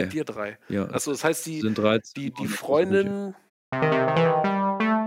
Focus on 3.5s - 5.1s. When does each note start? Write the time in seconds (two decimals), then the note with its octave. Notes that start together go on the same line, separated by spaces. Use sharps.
3.72 C3
3.82 D#3
3.92 C3
4.07 D#3
4.16 E3
4.25 D#3
4.44 G3
4.80 A3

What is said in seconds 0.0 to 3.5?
Mit dir drei. Ja, Achso, das heißt, die, die, die. Freundin,